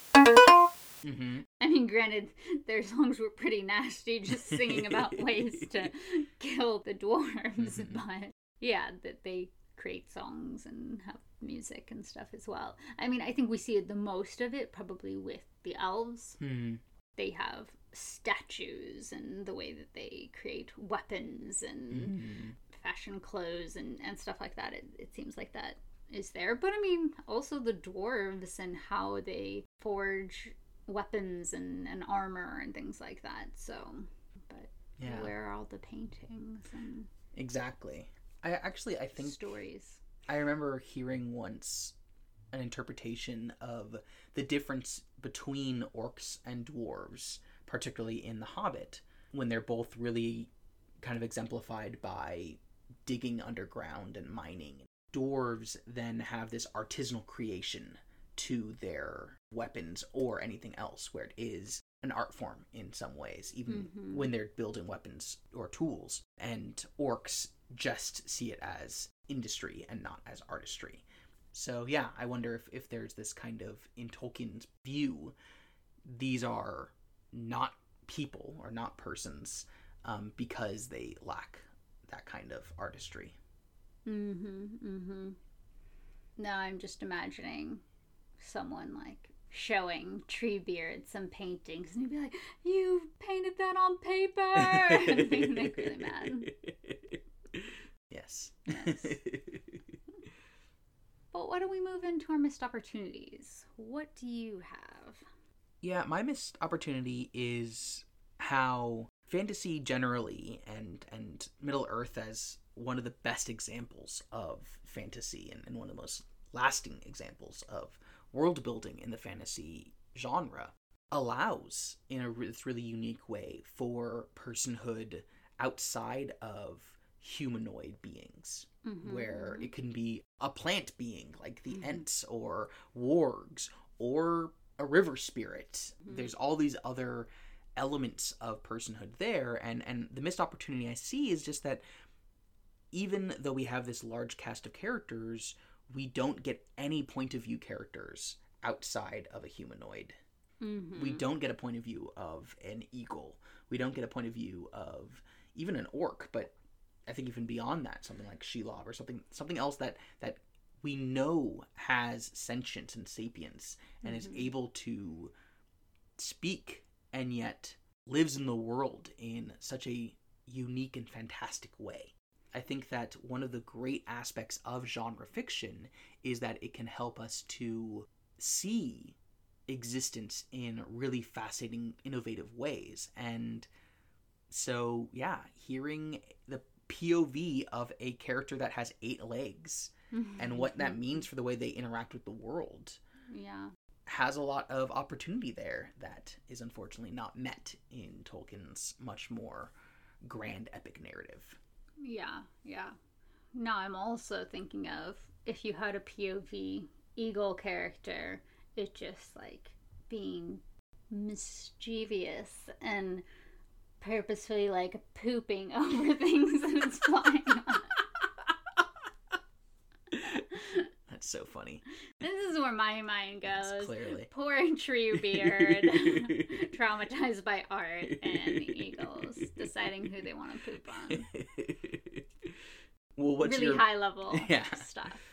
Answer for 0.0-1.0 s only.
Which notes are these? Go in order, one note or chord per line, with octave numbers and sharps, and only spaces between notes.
C#4
A#3
B4
F4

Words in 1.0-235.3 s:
Mm-hmm. I mean, granted, their songs were pretty nasty, just singing about ways to kill the dwarves, mm-hmm. but yeah, that they create songs and have music and stuff as well. I mean, I think we see the most of it probably with the elves. Mm-hmm. They have statues and the way that they create weapons and mm-hmm fashion clothes and, and stuff like that. It, it seems like that is there. But I mean, also the dwarves and how they forge weapons and, and armor and things like that. So, but yeah. where are all the paintings and exactly? I actually I think stories. I remember hearing once an interpretation of the difference between orcs and dwarves, particularly in The Hobbit, when they're both really kind of exemplified by digging underground and mining. Dwarves then have this artisanal creation to their weapons or anything else, where it is an art form in some ways, even mm-hmm. when they're building weapons or tools. And orcs just see it as industry and not as artistry. So yeah, I wonder if, if there's this kind of in Tolkien's view, these are not people or not persons um, because they lack that kind of artistry. Mm-hmm. Mm-hmm. Now I'm just imagining someone like showing Treebeard some paintings and he'd be like, You painted that on paper and make really mad. Yes. Yes. But why don't we move into our missed opportunities? What do you have? Yeah, my missed opportunity is how fantasy generally and and Middle Earth as one of the best examples of fantasy and, and one of the most lasting examples of world building in the fantasy genre allows in a this really unique way for personhood outside of humanoid beings mm-hmm. where mm-hmm. it can be a plant being like the mm-hmm. ents or wargs or a river spirit. There's all these other elements of personhood there and and the missed opportunity i see is just that even though we have this large cast of characters we don't get any point of view characters outside of a humanoid. We mm-hmm. don't get a point of view of an eagle. We don't get a point of view of even an orc but i think even beyond that something like shelob or something something else that that we know has sentience and sapience and is mm-hmm. able to speak and yet lives in the world in such a unique and fantastic way. I think that one of the great aspects of genre fiction is that it can help us to see existence in really fascinating, innovative ways. And so, yeah, hearing the POV of a character that has eight legs and what that means for the way they interact with the world Yeah. has a lot of opportunity there that is unfortunately not met in Tolkien's much more grand epic narrative. Yeah, yeah. Now I'm also thinking of if you had a POV eagle character, it just like being mischievous and purposefully like pooping over things and it's flying. That's so funny. This is where my mind goes. clearly. Poor Treebeard, traumatized by art and eagles, deciding who they want to poop on. well, what's really your high level Yeah. stuff.